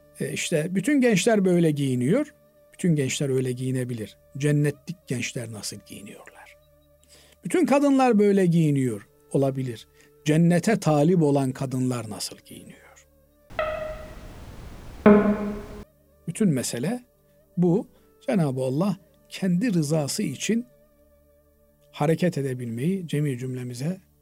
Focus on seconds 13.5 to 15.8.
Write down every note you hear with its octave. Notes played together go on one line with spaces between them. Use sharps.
D#5
G#3